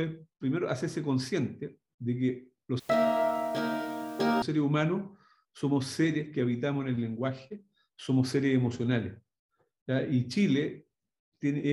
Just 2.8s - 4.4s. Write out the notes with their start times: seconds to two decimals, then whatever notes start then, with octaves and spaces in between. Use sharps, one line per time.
2.89 A#3 D#4 A#4 E5
3.55 A#3 D#4 A#4
4.19 A#3 D#4 G4 A#4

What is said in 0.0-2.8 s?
es, primero, hacerse consciente de que los